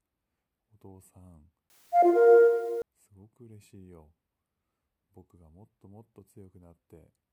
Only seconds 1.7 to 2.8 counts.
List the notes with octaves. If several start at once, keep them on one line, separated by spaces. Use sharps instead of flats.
F5
F4
A#4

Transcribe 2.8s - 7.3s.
すごく嬉しいよ。僕がもっともっと強くなって